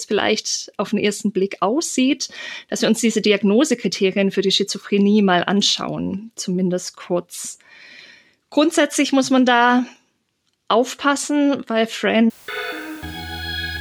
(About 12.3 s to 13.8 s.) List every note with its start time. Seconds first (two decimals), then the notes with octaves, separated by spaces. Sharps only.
12.48 G#4 A4 B4 F5 F#5 A5
12.72 D#4
13.03 E2 F#5 G#5 G#6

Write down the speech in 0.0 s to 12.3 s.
vielleicht auf den ersten Blick aussieht, dass wir uns diese Diagnosekriterien für die Schizophrenie mal anschauen, zumindest kurz. Grundsätzlich muss man da aufpassen, weil Fran